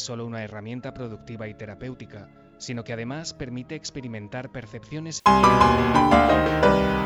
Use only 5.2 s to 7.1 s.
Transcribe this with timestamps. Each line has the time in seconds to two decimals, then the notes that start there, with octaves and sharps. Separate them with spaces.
5.26 C2 G#5 C6
5.43 B2 B5 D6
5.60 D#2 G#5 C6
5.78 D#2
5.94 D3 G5 B5
6.11 D2 D5 F5
6.29 D#3 C5 D#5
6.46 D#3
6.63 C2 B4 D5